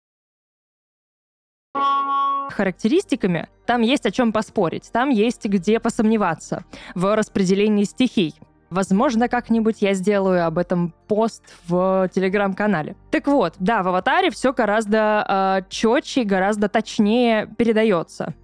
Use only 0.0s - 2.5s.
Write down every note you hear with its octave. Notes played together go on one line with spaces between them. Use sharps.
C#4 C#5 C#6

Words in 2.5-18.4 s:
характеристиками. Там есть о чем поспорить, там есть где посомневаться в распределении стихий. Возможно, как-нибудь я сделаю об этом пост в телеграм-канале. Так вот, да, в аватаре все гораздо э, четче, гораздо точнее передается.